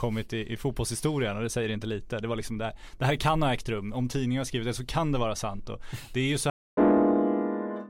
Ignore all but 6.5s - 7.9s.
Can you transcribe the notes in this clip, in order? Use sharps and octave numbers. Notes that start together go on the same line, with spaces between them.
G#3 A#3 B3 D4 E4 F4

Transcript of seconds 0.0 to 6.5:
kommit i, i fotbollshistorien och det säger inte lite. Det var liksom det, det här kan ha ägt rum. Om tidningen har skrivit det så kan det vara sant och det är ju så